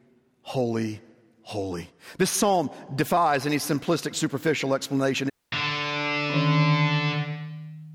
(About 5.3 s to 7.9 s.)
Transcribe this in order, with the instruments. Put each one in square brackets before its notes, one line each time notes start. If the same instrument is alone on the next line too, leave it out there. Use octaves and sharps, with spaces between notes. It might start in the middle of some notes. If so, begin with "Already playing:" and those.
[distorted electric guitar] D3
[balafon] D#3 C#4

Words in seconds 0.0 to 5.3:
holy, holy. This psalm defies any simplistic, superficial explanation.